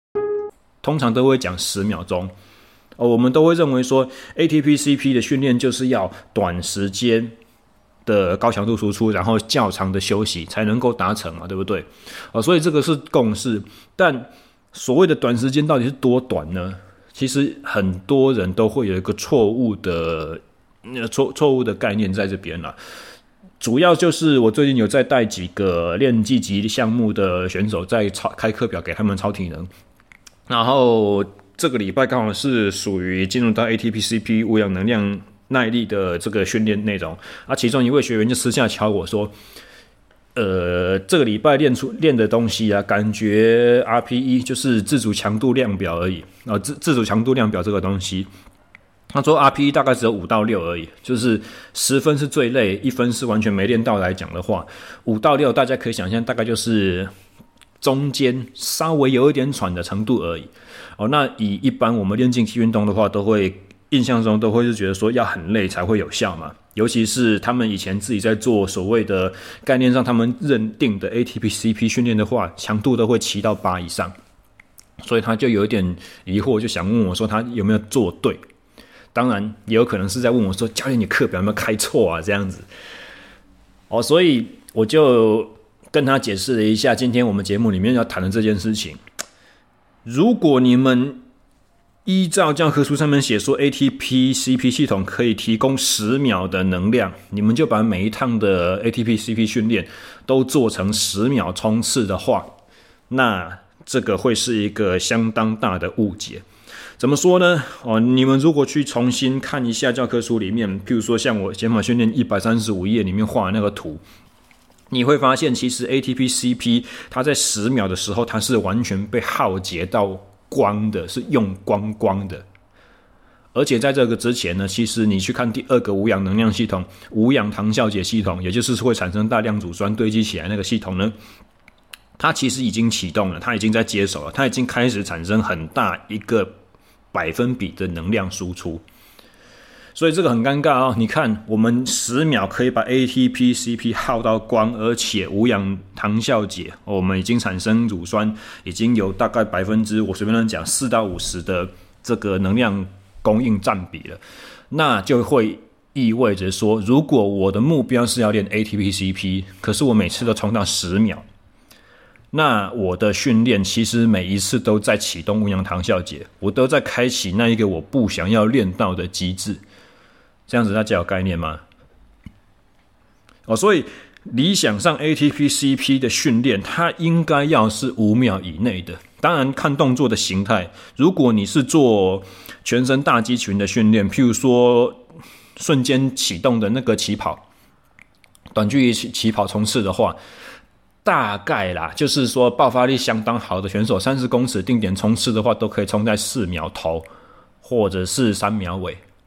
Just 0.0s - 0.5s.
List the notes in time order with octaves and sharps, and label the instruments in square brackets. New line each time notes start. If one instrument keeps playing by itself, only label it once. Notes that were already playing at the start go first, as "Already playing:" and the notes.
[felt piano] G#4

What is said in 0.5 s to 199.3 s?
通常都会讲十秒钟。哦，我们都会认为说 ATP-CP 的训练就是要短时间。的高强度输出，然后较长的休息才能够达成嘛，对不对？啊，所以这个是共识。但所谓的短时间到底是多短呢？其实很多人都会有一个错误的错错误的概念在这边了。主要就是我最近有在带几个练技级项目的选手在操开课表给他们操体能，然后 这个礼拜刚好是属于进入到 ATP-CP 无氧能量 耐力的这个训练内容，啊，其中一位学员就私下敲我说。呃，这个礼拜练出练的东西啊，感觉 RPE 就是自主强度量表而已啊，自自主强度量表这个东西，他说 RPE 大概只有五到六而已，就是 十分是最累，一分是完全没练到来讲的话，五到六大家可以想象，大概就是中间稍微有一点喘的程度而已。哦，那以一般我们练竞技运动的话，都会。印象中都会是觉得说要很累才会有效嘛，尤其是他们以前自己在做所谓的 概念上，他们认定的 ATP-CP 训练的话，强度都会七到八以上，所以他就有一点疑惑，就想问我说他有没有做对？当然也有可能是在问我说教练，你课表有没有开错啊？这样子。哦，所以我就跟他解释了一下，今天我们节目里面要谈的这件事情，如果你们。依照教科书上面写说，ATP-CP 系统可以提供十秒的能量，你们就把每一趟的 ATP-CP 训练 都做成十秒冲刺的话，那这个会是一个相当大的误解。怎么说呢？哦，你们如果去重新看一下教科书里面，譬如说像我减法训练一百三十五页里面画的那个图，你会发现其实 ATP-CP 它在十秒的时候，它是完全被耗竭到。光的是用光光的，而且在这个之前呢，其实你去看第二个无氧能量系统——无氧糖酵解系统，也就是会产生大量乳酸堆积起来那个系统呢，它其实已经启动了，它已经在接手了，它已经开始产生很大一个百分比的能量输出。所以这个很尴尬哦。你看，我们十秒可以把 ATP-CP 耗到光，而且无氧糖酵解，我们已经产生乳酸，已经有大概百分之我随便乱讲四到五十的 这个能量供应占比了。那就会 意味着说，如果我的目标是要练 ATP-CP，可是我每次都冲到十秒，那我的训练其实每一次都在启动无氧糖酵解，我都在开启那一个我不想要练到的机制。这样子大家有概念吗？哦，所以 理想上 ATP-CP 的训练，它应该要是五秒以内的。当然看动作的形态，如果你是做全身大肌群的训练，譬如说瞬间启动的那个起跑、短距离起起跑冲刺的话，大概啦，就是说爆发力相当好的选手，三十公尺定点冲刺的话，都可以冲在四秒头或者是三秒尾。